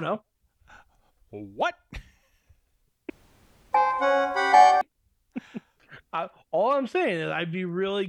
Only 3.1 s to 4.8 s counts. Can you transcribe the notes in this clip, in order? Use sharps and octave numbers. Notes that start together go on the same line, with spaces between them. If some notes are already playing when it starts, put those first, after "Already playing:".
C5 G#5
C#4 F#5
G4 F#5 B5
D5 F#5 G#5 C#6 G6